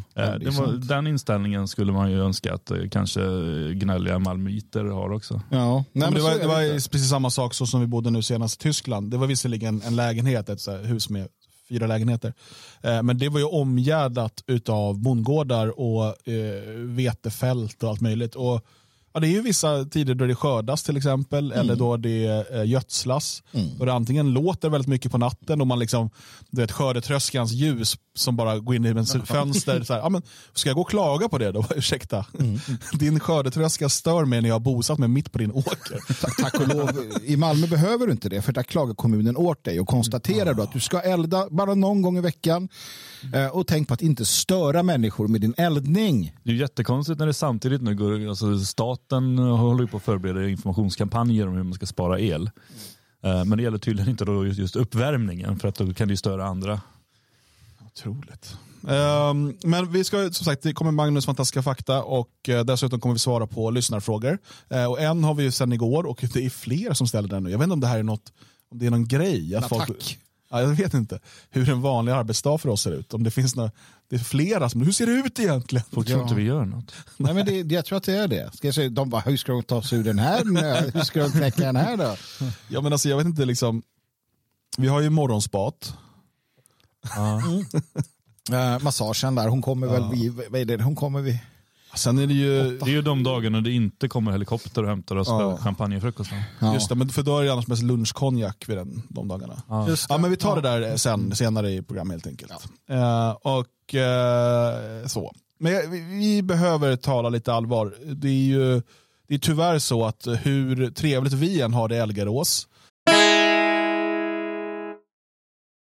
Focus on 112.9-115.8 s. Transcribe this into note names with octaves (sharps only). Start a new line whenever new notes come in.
G#3 E4